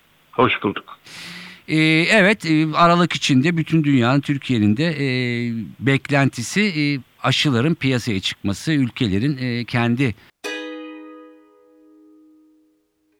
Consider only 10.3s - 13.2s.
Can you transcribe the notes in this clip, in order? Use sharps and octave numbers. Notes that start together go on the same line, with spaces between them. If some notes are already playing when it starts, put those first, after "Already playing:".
D#4 G#4 B4 D#5